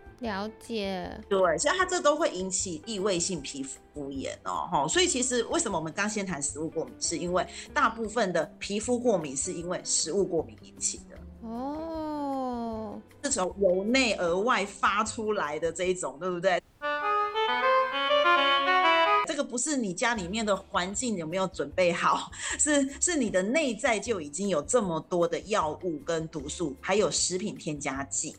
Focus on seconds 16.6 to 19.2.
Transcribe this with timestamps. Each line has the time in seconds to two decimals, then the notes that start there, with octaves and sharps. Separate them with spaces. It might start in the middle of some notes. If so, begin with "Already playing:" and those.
16.83 D4
17.03 G#4
17.35 A4
17.48 B3
17.63 C5
17.93 C#4
18.09 D5
18.24 F4
18.37 C#4
18.66 F#4
18.84 E4
19.06 G#4